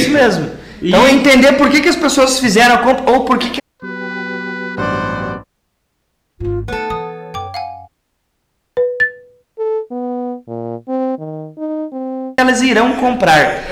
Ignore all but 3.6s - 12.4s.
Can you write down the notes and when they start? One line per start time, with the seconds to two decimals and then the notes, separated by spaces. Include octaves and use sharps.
3.82 F#3 B3 G4 B4
4.77 A1 G2 C5 D5 F#5
6.40 G#1 G#2 F4
6.68 A3 B3 D#4 A4 C#5
6.90 E3 D#6
7.34 F#2 G5 D6
7.54 F5 F#5 G#5
8.77 B4
9.00 A6
9.59 A4
9.91 B3
10.48 A#2
10.88 C4
11.19 D#3
11.58 D#4
11.92 C4